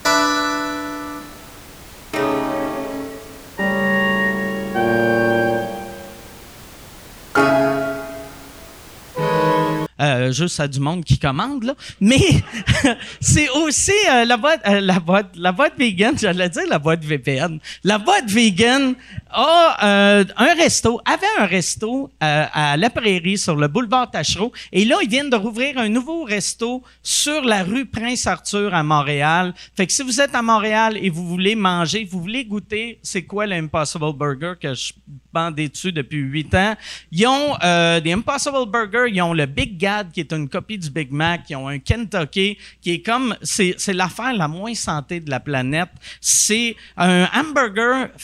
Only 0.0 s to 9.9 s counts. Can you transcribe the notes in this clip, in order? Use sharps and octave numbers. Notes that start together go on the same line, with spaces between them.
D4 B4 E5 B5 D6
C#3 A3 C#4 D#4 G4
F#1 G3 A3 C#5 A#5
A#2 G5
C#3 A3 G#4 E5 G#5 F6
D#3 E3 G#3 A4 B4 C#5 D#5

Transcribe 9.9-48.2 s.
Euh, juste à du monde qui commande là. Mais c'est aussi euh, la boîte, la boîte, la boîte vegan. J'allais dire la boîte VPN. La boîte vegan a un resto, avait un resto à la Prairie sur le boulevard Tachereau. Et là, ils viennent de rouvrir un nouveau resto sur la rue Prince-Arthur à Montréal. Fait que si vous êtes à Montréal et vous voulez manger, vous voulez goûter, c'est quoi l'Impossible Burger que je bandé dessus depuis huit ans. Ils ont euh, des Impossible Burger, ils ont le Big Gad qui est une copie du Big Mac, ils ont un Kentucky qui est comme c'est c'est l'affaire la moins santé de la planète. C'est un hamburger